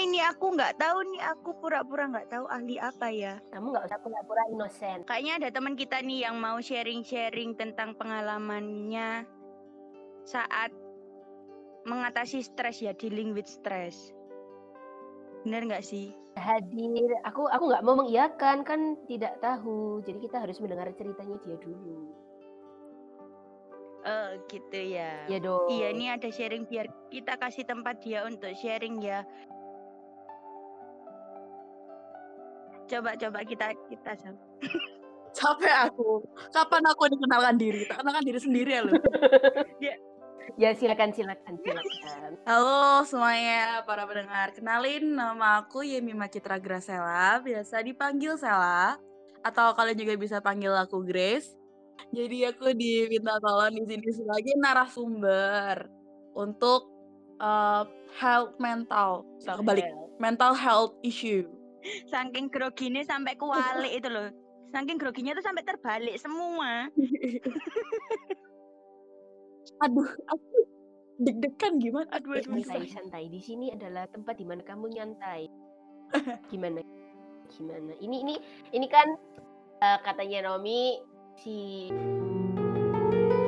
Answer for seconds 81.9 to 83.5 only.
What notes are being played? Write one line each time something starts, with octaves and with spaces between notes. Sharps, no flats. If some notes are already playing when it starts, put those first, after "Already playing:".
Already playing: A#2 G4
F#3
A#2 G#4
G#4
F#3 A4
A#4
B4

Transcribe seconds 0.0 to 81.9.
ini? Aku nggak tahu nih. Aku pura-pura nggak tahu ahli apa ya. Kamu nggak usah pura-pura inosen. Kayaknya ada teman kita nih yang mau sharing-sharing tentang pengalamannya saat mengatasi stres ya, dealing with stress. Bener nggak sih? Hadir, aku aku nggak mau mengiyakan kan tidak tahu. Jadi kita harus mendengar ceritanya dia dulu. Oh, gitu ya. Ya dong. Iya, ini ada sharing biar kita kasih tempat dia untuk sharing ya. Coba coba kita kita sama. capek aku kapan aku dikenalkan diri tak kenalkan diri sendiri ya lu Ya silakan silakan silakan. halo semuanya para pendengar kenalin nama aku Yemima Citra Grasela biasa dipanggil Sela atau kalian juga bisa panggil aku Grace jadi aku diminta tolong di sini sebagai narasumber untuk uh, health mental so, kebalik mental health issue Saking groginya sampai kualik itu loh. Saking groginya tuh sampai terbalik semua. aduh aku deg-degan gimana aduh aduh Santai aduh. santai. Di sini adalah tempat di mana kamu nyantai. Gimana? Gimana? Ini ini ini kan eh, katanya Naomi si